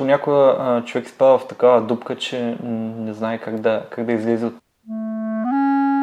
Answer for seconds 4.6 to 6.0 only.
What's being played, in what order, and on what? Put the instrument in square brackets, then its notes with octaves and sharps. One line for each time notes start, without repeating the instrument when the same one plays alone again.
[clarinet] A3
B3
C#4